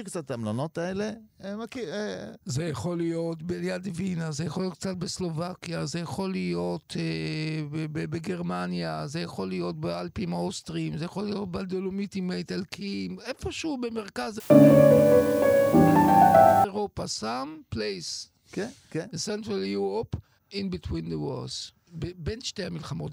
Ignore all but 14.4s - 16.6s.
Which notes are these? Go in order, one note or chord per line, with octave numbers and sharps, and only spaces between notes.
D3 A3 C#4 D5
C#5
B4
B4
C#5
E3 G3 D4
A5
G5
F#5
E5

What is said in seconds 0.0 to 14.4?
קצת את המלונות האלה, אה, מכיר... אה, זה יכול להיות ליד וינה, זה יכול להיות קצת בסלובקיה, זה יכול להיות אה, בגרמניה, זה יכול להיות באלפים האוסטריים, זה יכול להיות בדולומיטים האיטלקיים, איפשהו במרכז